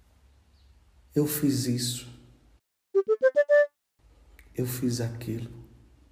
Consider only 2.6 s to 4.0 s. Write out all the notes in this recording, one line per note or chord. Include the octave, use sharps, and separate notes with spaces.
G4
A4
C5
D5
D5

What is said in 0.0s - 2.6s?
eu fiz isso,